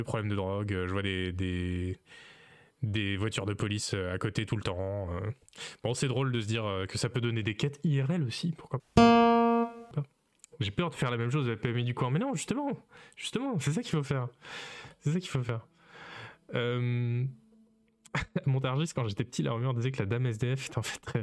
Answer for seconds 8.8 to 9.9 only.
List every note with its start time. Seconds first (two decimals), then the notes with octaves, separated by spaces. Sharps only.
8.97 A#3